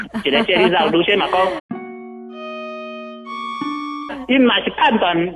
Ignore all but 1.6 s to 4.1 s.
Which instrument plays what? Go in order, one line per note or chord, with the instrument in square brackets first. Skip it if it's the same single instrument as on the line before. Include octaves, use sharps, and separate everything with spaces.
[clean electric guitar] A#3 F#4 F#5
[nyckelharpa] D#5
C#6 D6
[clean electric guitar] D4